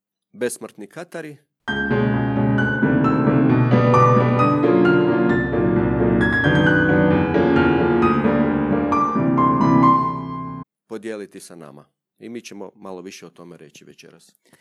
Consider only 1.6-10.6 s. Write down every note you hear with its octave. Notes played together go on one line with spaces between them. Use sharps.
C#2 G6
B2 G#3 C#4
C#2
B2 G#3 C#4
D2 F#6
C3 D#3 G3 A#3
D2 E6
C3 D#3 G3 A#3
B2
G3 B3
B2 D6
G3 B3
D3 D#6
F#3 A#3 C#4 F4
D3 F6
F#3 A#3 C#4 F4
C2 A6
A#2 F#3 A#3 D#4
C2
A#2 F#3 A#3 D#4
F#2 G#6
G#6
D#3 F#3 B3 D4 G6
G6
F#2 F#6
D#3 F#3 B3 D4
E2
C#3 F3 A#3 C#4
E2 F6
C#3 F3 A#3 C#4
D2 D#6
D3 G3 A#3
D2
D3 G3 A#3
D2 D6
C3 E3 G3
D2 C6
C3 E3 G3 B5
C6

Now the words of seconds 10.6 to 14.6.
podijeliti sa nama. I mi ćemo malo više o tome reći večeras.